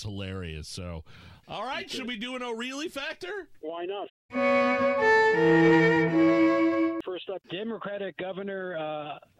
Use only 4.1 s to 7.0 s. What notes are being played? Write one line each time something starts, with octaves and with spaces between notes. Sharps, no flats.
B3 C#5
A4
E3 A#4
E4 C#5